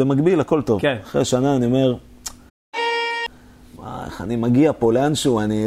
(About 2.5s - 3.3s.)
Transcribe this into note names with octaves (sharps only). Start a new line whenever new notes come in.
A#4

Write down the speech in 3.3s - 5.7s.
"מה, איך אני מגיע פה לאנשהו, אני